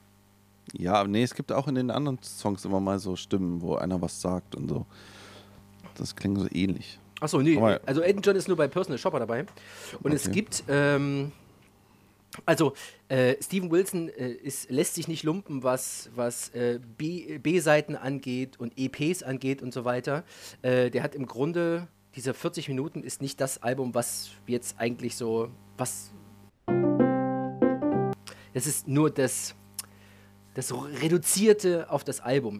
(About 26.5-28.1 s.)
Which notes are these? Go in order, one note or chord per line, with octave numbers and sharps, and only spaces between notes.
C3 G3 F4
D4
C4
C4
D4
C3 G3 G4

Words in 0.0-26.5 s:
Ja, nee, es gibt auch in den anderen Songs immer mal so Stimmen, wo einer was sagt und so. Das klingt so ähnlich. Achso, nee. Also Elton John ist nur bei Personal Shopper dabei. Und es Okay. gibt, ähm, also äh, Steven Wilson äh, ist, lässt sich nicht lumpen, was, was äh, B-Seiten angeht und EPs angeht und so weiter. Äh, der hat im Grunde, diese 40 Minuten ist nicht das Album, was jetzt eigentlich so, was,